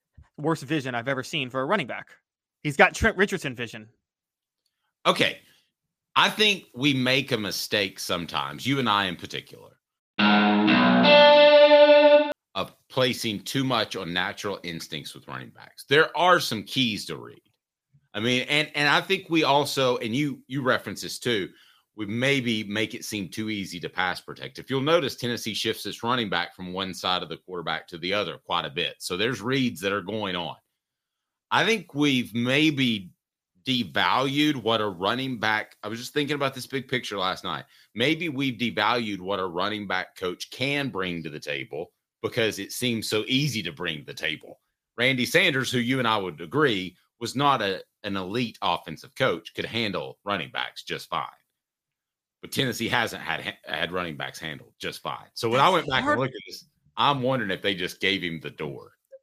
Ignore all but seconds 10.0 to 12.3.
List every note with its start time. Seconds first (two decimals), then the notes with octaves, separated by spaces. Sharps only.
10.19 G#2
10.68 B1
11.04 D4